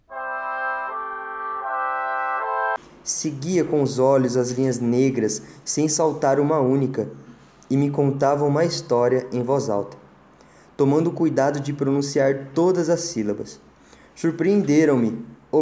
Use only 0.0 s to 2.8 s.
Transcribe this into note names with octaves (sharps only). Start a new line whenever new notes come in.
G3 C4 E4 C5 G5
A3 C4 G4
D4 G4 C5 E5 G5
E4 A4 C5 E5 G5